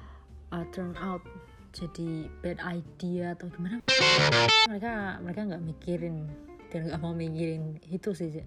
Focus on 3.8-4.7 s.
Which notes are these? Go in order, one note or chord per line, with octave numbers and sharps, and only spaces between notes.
C4
F#4 C5
D2
A#2
A4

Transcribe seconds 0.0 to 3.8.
uh, turn out jadi bad idea atau gimana.